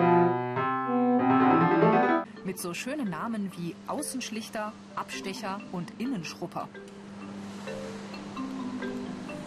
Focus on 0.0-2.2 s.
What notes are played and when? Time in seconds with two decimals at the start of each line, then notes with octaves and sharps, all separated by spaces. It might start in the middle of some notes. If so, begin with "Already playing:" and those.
Already playing: B2 F3
0.56 C3
0.87 B3
1.18 B2 C4
1.30 C3
1.40 B2 D3
1.50 C3 E3
1.61 D3 F3
1.71 E3 G3
1.81 F3 A3
1.92 G3 B3
2.03 G3 B3
2.08 E4